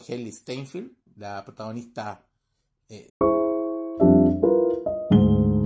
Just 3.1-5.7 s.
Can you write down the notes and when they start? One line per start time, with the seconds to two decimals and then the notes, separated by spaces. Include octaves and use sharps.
3.21 E4 G#4 C5 C#6
4.00 F2 F3 G3 D4 G4 E5
4.42 E4 F4 A#4 B4
4.86 D#5
5.10 D2 G#2 G7